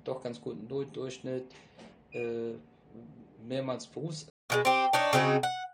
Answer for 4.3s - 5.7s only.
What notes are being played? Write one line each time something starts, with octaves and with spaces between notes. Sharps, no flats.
B2 E3 G#3
C4 G4
D4 D#4 C#5
C#3 C4 D#4 F#4
F#5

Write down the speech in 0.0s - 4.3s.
doch ganz guten Durchschnitt, äh, mehrmals Berufs-,